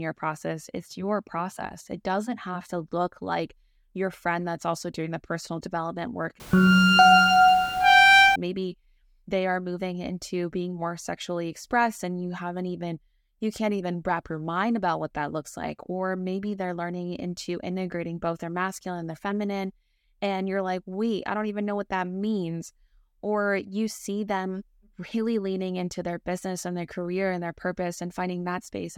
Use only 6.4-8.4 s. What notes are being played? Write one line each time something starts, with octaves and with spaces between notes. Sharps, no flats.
F#3 F6
F#5
G5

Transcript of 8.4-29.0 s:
Maybe they are moving into being more sexually expressed and you haven't even you can't even wrap your mind about what that looks like. Or maybe they're learning into integrating both their masculine and their feminine. And you're like, wait, I don't even know what that means. Or you see them really leaning into their business and their career and their purpose and finding that space.